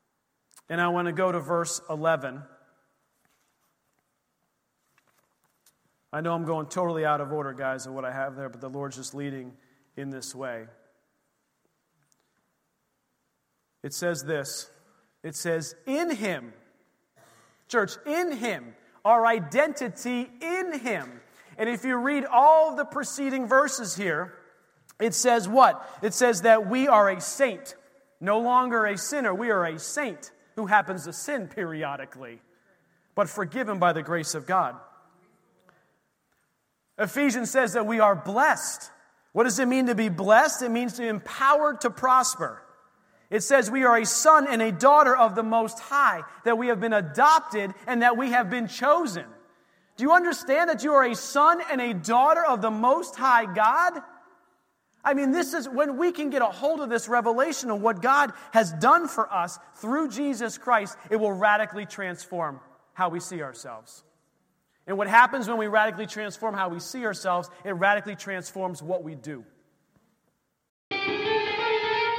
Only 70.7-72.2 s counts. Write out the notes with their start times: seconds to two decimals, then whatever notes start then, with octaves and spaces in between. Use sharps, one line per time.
70.92 G4
71.09 G#4
71.26 A4
71.37 G#4
71.47 G#4
71.59 A#4
71.67 A4
71.77 G#4
71.84 A4
71.93 A#4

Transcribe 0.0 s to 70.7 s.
and I want to go to verse 11. I know I'm going totally out of order, guys, of what I have there, but the Lord's just leading in this way. It says this it says, In Him, church, in Him, our identity in Him. And if you read all the preceding verses here, it says what? It says that we are a saint, no longer a sinner. We are a saint who happens to sin periodically, but forgiven by the grace of God. Ephesians says that we are blessed. What does it mean to be blessed? It means to be empowered to prosper. It says we are a son and a daughter of the Most High, that we have been adopted and that we have been chosen. Do you understand that you are a son and a daughter of the Most High God? I mean, this is when we can get a hold of this revelation of what God has done for us through Jesus Christ, it will radically transform how we see ourselves. And what happens when we radically transform how we see ourselves, it radically transforms what we do